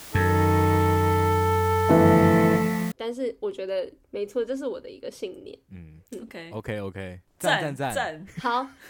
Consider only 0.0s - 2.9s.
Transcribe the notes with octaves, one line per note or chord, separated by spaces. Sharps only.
F#2 D#3 A4
G1 E3 F3 A3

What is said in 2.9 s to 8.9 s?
但是我觉得没错，这是我的一个信念。嗯，嗯，OK OK OK。赞赞赞！好，